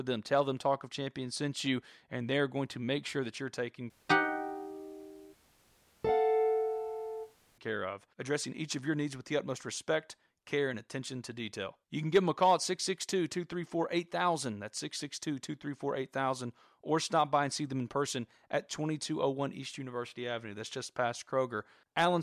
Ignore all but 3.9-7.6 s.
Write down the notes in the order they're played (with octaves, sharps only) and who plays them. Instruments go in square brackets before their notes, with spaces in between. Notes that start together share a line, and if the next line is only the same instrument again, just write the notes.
[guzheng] D#4 G4 F#5
[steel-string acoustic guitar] A4 F5 F#5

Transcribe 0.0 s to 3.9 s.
them. Tell them Talk of Champions sent you, and they're going to make sure that you're taken